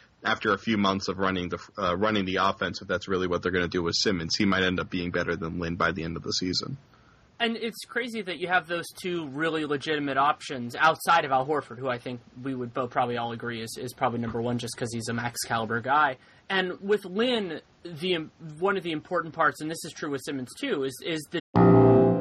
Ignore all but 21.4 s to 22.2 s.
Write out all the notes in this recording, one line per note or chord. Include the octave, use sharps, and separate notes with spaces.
A#1 E3 C4 G4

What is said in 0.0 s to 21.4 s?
after a few months of running the uh, running the offense, if that's really what they're going to do with Simmons, he might end up being better than Lin by the end of the season. And it's crazy that you have those two really legitimate options outside of Al Horford, who I think we would both probably all agree is, is probably number one just because he's a max caliber guy. And with Lin, the one of the important parts, and this is true with Simmons too, is is the